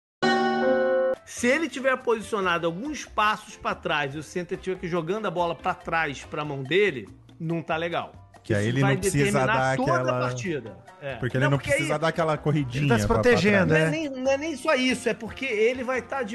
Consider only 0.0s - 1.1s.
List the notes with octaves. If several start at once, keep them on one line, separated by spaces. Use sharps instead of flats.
D#2 F#4
C4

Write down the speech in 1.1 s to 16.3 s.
Se ele tiver posicionado alguns passos pra trás e o center tiver que jogando a bola pra trás pra mão dele, não tá legal. Que aí ele vai não precisa dar toda aquela- a partida. É. Porque ele não, porque aí- precisa dar aquela corridinha. Ele tá se protegendo, trás. não é, né? nem, não é nem só isso, é porque ele vai estar de.